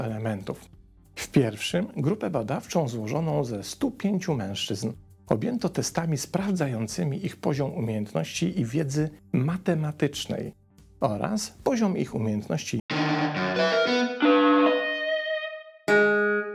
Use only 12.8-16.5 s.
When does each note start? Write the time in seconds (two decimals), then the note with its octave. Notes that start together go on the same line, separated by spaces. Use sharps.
12.91 D3 D#3
13.36 F#2
13.56 B4 E5
13.72 A#4
13.87 B3
14.22 D4 B4
14.66 D#5
15.88 G#3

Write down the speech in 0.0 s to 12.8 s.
elementów. W pierwszym grupę badawczą złożoną ze 105 mężczyzn objęto testami sprawdzającymi ich poziom umiejętności i wiedzy matematycznej oraz poziom ich umiejętności